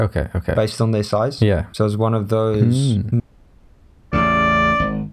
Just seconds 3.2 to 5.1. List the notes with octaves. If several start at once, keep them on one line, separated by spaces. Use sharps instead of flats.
A1 E2 C#3 D5
G#1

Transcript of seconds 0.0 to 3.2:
Okay, okay. based on their size. Yeah. So it's one of those Hmm.